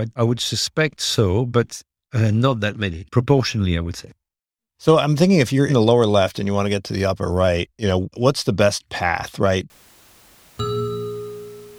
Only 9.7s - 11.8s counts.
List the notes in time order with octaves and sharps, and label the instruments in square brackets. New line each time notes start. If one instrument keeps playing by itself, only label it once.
[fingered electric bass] A#2 F3 [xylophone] G#4 E6